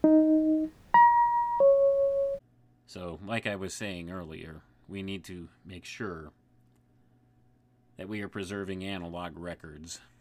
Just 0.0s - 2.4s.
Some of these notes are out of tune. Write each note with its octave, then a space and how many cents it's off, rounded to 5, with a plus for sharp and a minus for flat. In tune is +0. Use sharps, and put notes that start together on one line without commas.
D#4 +5
A#5 +35
C#5 -5